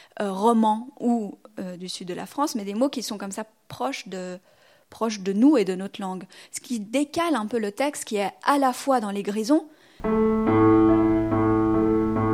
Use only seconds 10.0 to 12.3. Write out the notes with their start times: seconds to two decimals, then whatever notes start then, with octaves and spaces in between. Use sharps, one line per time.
10.04 A3
10.47 A2
10.89 E4
11.31 A2
11.74 A3
12.16 A2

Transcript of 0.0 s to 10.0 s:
euh, roman ou euh, du sud de la France, mais des mots qui sont comme ça proches de, proches de nous et de notre langue. Ce qui décale un peu le texte qui est à la fois dans les grisons,